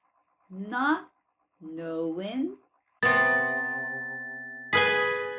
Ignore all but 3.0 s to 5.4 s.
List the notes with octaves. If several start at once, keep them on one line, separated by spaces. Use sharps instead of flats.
C3 B3 A6
G#4 B4 G#5 B6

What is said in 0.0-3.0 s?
not knowing